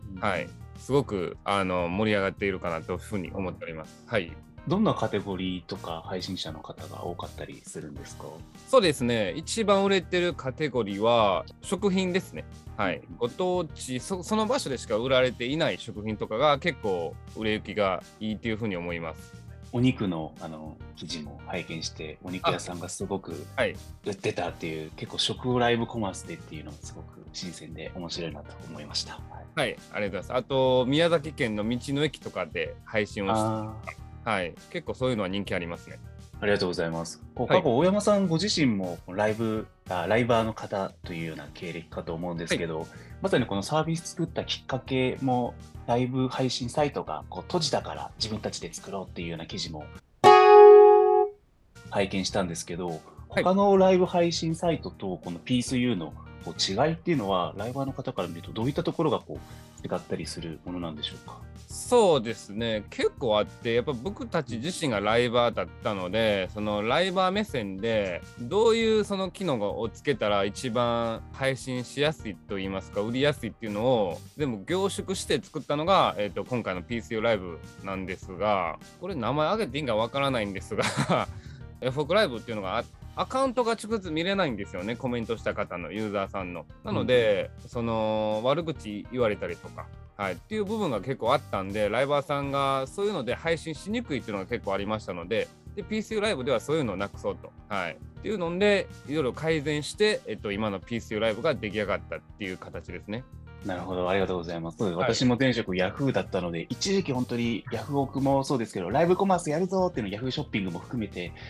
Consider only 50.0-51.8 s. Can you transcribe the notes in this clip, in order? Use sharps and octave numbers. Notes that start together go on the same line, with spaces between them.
F#4 G#4